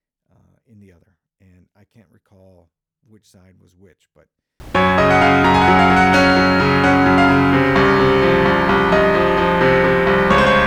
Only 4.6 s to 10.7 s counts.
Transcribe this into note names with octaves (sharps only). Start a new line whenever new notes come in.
F#2 C#5
C#3 D#5
F#5
C#3 F5
F#2 A#5
G#5
F#5
F#3
F5
F#3
F#5
C#4 F#5
F#3
C#3
C#4 F#5
F#2
F5
C#3
C3
C2
C3
F3
C2
C2
C2 D#5
F3
F3
C3
C3
C2
C#2 C#5
C5
C#5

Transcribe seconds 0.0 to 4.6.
uh, in the other. And I can't recall which side was which, but